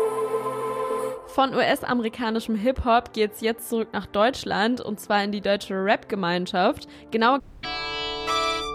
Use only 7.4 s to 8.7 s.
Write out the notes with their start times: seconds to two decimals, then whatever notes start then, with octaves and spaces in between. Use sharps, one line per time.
7.64 D3 E4
8.28 E5 D6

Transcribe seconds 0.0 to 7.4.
Von US-amerikanischem Hip-Hop geht's jetzt zurück nach Deutschland und zwar in die deutsche Rap-Gemeinschaft, genauer